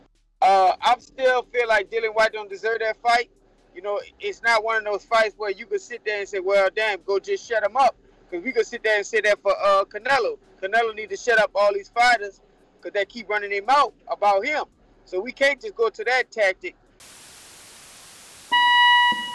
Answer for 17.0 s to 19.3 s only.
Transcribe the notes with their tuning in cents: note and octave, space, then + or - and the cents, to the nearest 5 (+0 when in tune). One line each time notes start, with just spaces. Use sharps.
B5 -30